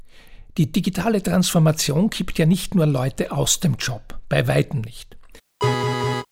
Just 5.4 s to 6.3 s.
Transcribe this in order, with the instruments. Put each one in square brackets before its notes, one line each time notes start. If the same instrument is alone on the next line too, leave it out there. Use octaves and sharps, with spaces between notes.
[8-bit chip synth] B2 G#4 B5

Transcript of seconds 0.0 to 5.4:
Die digitale Transformation kippt ja nicht nur Leute aus dem Job, bei weitem nicht.